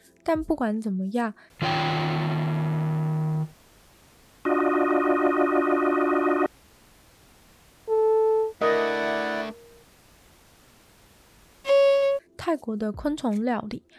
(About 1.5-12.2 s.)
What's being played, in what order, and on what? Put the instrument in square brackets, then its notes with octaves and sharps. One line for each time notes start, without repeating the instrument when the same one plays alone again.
[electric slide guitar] D#3 F4 C#5 G5
[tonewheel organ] D4 F4 F#4 D#5
[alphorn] A4
[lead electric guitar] A3 D4 [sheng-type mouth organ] E4 D5 F#5 [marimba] A#4 [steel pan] D#5
[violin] C#5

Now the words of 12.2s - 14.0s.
泰国的昆虫料理